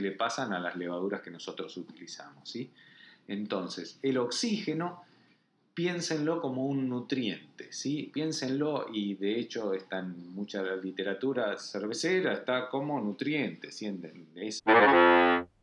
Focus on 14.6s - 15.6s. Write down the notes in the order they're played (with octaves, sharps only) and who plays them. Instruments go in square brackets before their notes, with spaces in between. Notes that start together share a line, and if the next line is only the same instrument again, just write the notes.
[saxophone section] A2
A#2
G#2
C#3
F2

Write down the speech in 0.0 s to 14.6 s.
le pasan a las levaduras que nosotros utilizamos. ¿sí? Entonces, el oxígeno, piénsenlo como un nutriente, ¿sí? piénsenlo, y de hecho está en mucha literatura cervecera, está como nutriente, es,